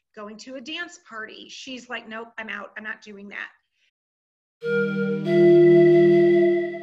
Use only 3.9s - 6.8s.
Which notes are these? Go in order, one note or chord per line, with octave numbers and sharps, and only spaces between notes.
D#3 G3 A#4
F4 E5